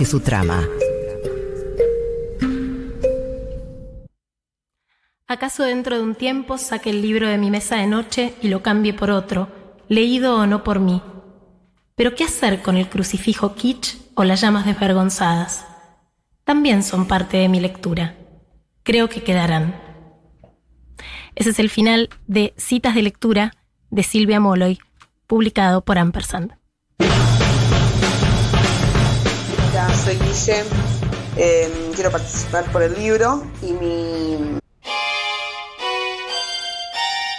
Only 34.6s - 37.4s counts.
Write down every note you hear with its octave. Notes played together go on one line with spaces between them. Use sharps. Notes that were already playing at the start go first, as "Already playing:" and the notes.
G#4 D5 F5 C6
F#4 B4
F5 G6
F#5 G5 A#5 A6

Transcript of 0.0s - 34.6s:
su trama. ¿Acaso dentro de un tiempo saque el libro de mi mesa de noche y lo cambie por otro, leído o no por mí? Pero ¿qué hacer con el crucifijo kitsch o las llamas desvergonzadas? También son parte de mi lectura. Creo que quedarán. Ese es el final de Citas de Lectura de Silvia Molloy, publicado por Ampersand. Hola, soy Guille. Eh, quiero participar por el libro y mi,